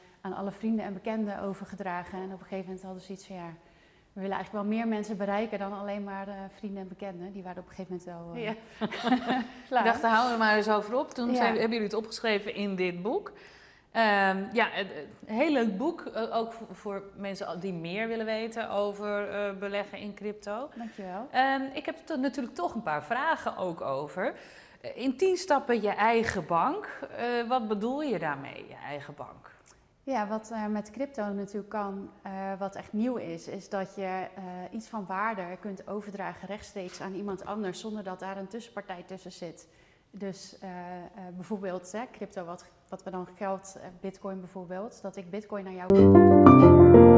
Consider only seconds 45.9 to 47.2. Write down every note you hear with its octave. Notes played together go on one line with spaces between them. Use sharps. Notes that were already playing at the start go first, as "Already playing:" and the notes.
Already playing: G3
G2
F4
D4
C3 D6
F2
F4
A#3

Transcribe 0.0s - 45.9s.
aan alle vrienden en bekenden overgedragen. En op een gegeven moment hadden ze iets van ja, we willen eigenlijk wel meer mensen bereiken dan alleen maar eh, vrienden en bekenden. Die waren op een gegeven moment wel eh, Ja. klaar. Ik dacht, daar houden we maar eens over op. Toen Ja. zijn, hebben jullie het opgeschreven in dit boek. Ehm, ja, een heel leuk boek. eh, ook voor, voor mensen die meer willen weten over beleggen in crypto. Dankjewel. Ehm, ik heb er natuurlijk toch een paar vragen ook over. In tien stappen je eigen bank. Wat bedoel je daarmee, je eigen bank? Ja, wat eh, met crypto natuurlijk kan, eh, wat echt nieuw is, is dat je eh, iets van waarde kunt overdragen rechtstreeks aan iemand anders zonder dat daar een tussenpartij tussen zit. Dus bijvoorbeeld hè, crypto, wat, wat we dan geld, bitcoin bijvoorbeeld, dat ik bitcoin naar jou